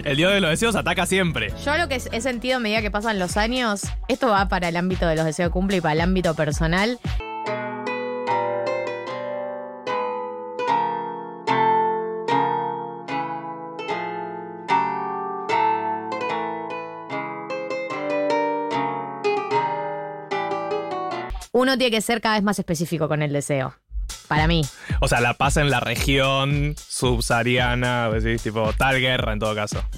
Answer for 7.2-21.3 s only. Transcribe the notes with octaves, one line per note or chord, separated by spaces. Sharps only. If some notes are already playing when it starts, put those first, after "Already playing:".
Already playing: A2 A3 A4
B2 G#3
B4
A#2 G3
C5
B4
B2 G3 C5
A2 F3 G#3 B4
B4
C#3 F3 A3 A#4
C3 F3 A3 A4
C#3 F3 A3 A#4
C#3 E3 A3 B4
A4
A2 F3 A3 G#4
C#3 F#3 A3 G4
A2 F#3 A3 A4
C5
B4
A2 E3 A3 A#4
B4
C#3 E3 G#3
C5
C5
D3 G3 C5
B4
A#4
C#3 F#3 A3
G#4
G4
C3 D#3 G3 G#4
A2 E3 G3 G4
G4
G#4
F#4
B2 F#3 A3 F4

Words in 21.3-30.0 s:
uno tiene que ser cada vez más específico con el deseo. Para mí. O sea, la paz en la región subsahariana, sí, tipo tal guerra en todo caso.